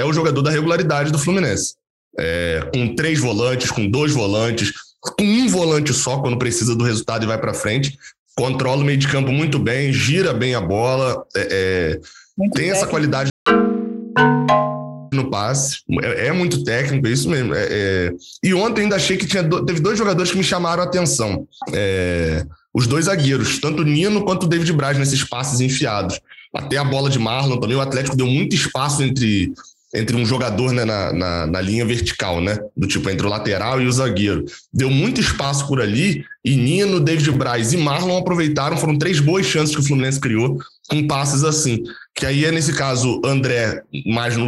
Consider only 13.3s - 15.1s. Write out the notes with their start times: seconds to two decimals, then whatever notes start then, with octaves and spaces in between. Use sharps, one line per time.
13.46 G#3 A#3 E4 G#4 A#4 D6
14.16 D3 B3 A4 A#5
14.48 D#5 F5 F#5 G#5 C6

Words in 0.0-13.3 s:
o jogador da regularidade do Fluminense. É, com três volantes, com dois volantes, com um volante só quando precisa do resultado e vai para frente. Controla o meio de campo muito bem, gira bem a bola, é, é, tem técnico. essa qualidade